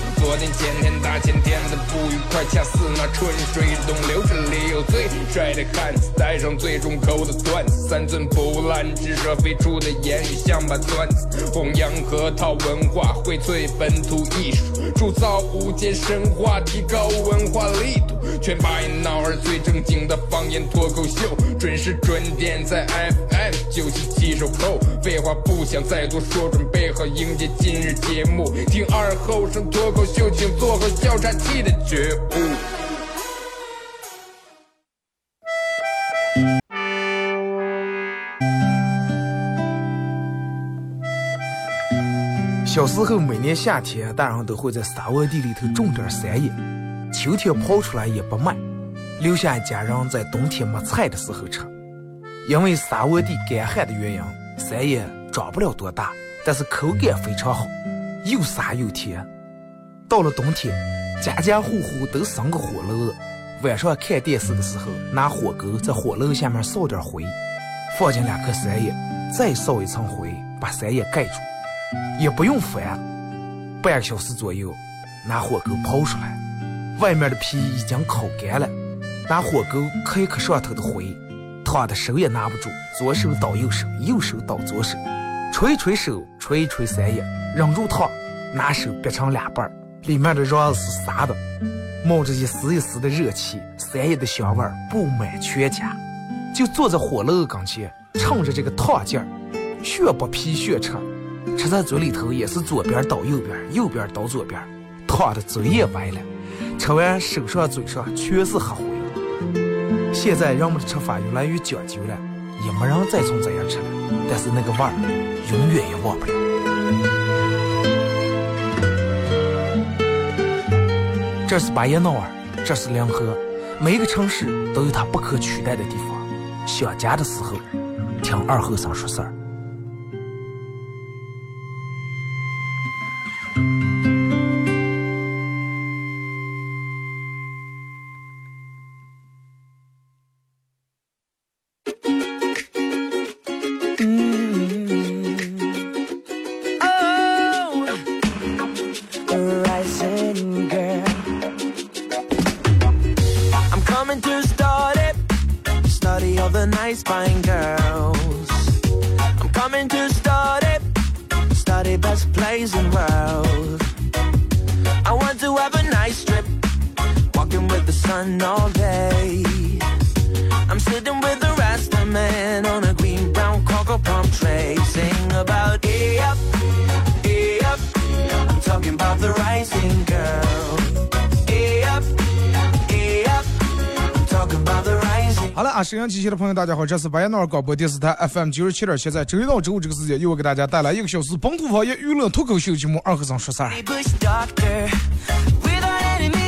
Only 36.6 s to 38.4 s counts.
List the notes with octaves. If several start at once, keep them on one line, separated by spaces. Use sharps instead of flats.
G3 B3 A4 D5
A#3 B3 G#4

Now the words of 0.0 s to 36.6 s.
昨天、前天、大前天的不愉快，恰似那春水东流。这里有最帅的汉子，带上最重口的段子，三寸不烂之舌飞出的言语像把钻子，弘扬核桃文化，荟萃本土艺术，铸造无间神话，提高文化力度，全把一闹儿最正经的方。言脱口秀准时准点在 FM 九七七收口，废话不想再多说，准备好迎接今日节目。听二后生脱口秀，请做好笑岔气的觉悟。